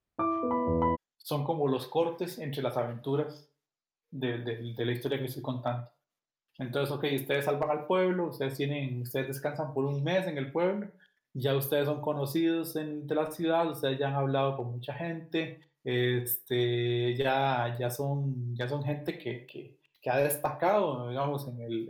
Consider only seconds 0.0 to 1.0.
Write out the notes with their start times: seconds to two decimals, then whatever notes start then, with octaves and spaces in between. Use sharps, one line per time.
0.19 E4 D6
0.43 B3
0.51 B5
0.66 E2
0.82 B5